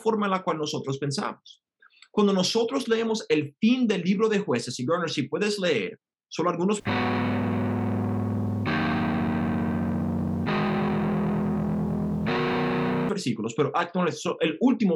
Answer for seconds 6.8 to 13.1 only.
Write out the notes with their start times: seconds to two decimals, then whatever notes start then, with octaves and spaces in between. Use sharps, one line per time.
6.87 G#2 F#3 B3 F#4
8.66 F#2 D#3 A#3 D#4
10.47 E2 D#3 G#3 F#4
12.27 D#3 F#3 B3 F#4 A#4